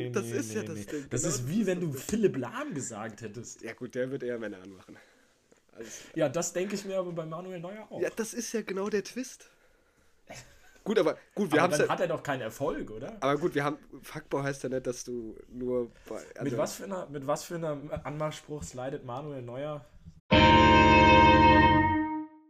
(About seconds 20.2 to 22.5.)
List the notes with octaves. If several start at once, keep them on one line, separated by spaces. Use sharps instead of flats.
F#1 D2 A2 D3 D#4 C5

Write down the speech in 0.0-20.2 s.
nee, das nee, ist ja nee, das nee. Ding. Das Genau ist wie wenn du Philipp Lahm gesagt hättest. Ja gut, der wird eher Männer anmachen. Also, Ja, das denke ich mir aber bei Manuel Neuer auch. ja, das ist ja genau der Twist. Gut, aber gut, wir haben dann ja. hat er doch keinen Erfolg, oder? Aber gut, wir haben. Fuckbau heißt ja nicht, dass du nur bei. Also, Mit was für einer, mit was für einem Anmachspruch slidet Manuel Neuer